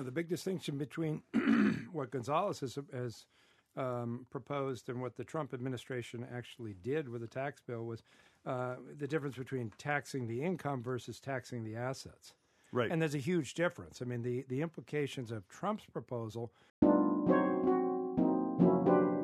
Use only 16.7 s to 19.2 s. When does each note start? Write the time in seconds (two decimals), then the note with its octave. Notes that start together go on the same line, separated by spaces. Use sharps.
16.82 G3 A3 B3 D4 D#4 F4
17.26 F#3 C4 D#4 F#4 C5 C#5
17.64 C4 F#4
18.17 F#3 A#3 C4 D#4 E4
18.58 C#3 F3 F#3 A#3 C#4 E4
18.86 F#3 D4 G4 B4 C5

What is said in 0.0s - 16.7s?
The big distinction between what Gonzalez has, has um, proposed and what the Trump administration actually did with the tax bill was uh, the difference between taxing the income versus taxing the assets. Right. And there's a huge difference. I mean, the, the implications of Trump's proposal